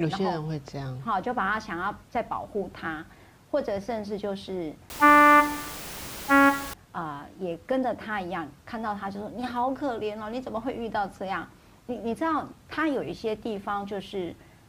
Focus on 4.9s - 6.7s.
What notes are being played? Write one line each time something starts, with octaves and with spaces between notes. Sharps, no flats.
D4
C#4